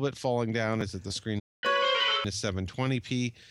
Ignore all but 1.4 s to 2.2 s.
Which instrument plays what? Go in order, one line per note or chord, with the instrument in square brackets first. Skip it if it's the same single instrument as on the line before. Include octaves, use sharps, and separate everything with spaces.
[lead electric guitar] B4 [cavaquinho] C#5
[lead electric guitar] C5
A#4
B4
A4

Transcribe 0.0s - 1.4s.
bit falling down is that the screen